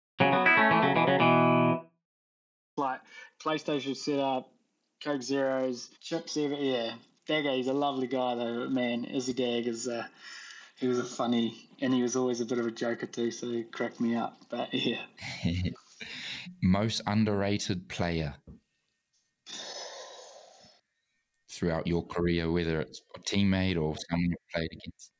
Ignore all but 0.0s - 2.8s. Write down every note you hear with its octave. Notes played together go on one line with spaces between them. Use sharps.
C#3 F#3
F#3 B3
B3 E4
A3 C#4
E3 A3
C#3 F#3
B2 E3
C#3 F#3
B2 E3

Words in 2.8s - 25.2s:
like PlayStation set up, Coke Zeros, chips everywhere. Yeah, Dagger, he's a lovely guy though, man, Izzy Dagg is uh, he was a funny, and he was always a bit of a joker too, so he cracked me up. But yeah. Most underrated player throughout your career, whether it's a teammate or someone you played against?